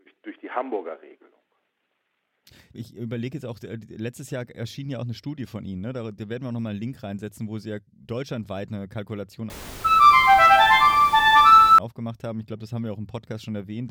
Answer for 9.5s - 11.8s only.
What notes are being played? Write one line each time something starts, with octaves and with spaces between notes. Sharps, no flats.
E6
D6
C6
G5
E5
G5
A5
C6
D6
D6
A5
A5
D6
E6
E6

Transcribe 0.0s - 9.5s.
durch, durch die Hamburger Regelung. Ich überlege jetzt auch, äh, letztes Jahr erschien ja auch eine Studie von Ihnen, ne? da, da werden wir auch nochmal einen Link reinsetzen, wo Sie ja deutschlandweit eine Kalkulation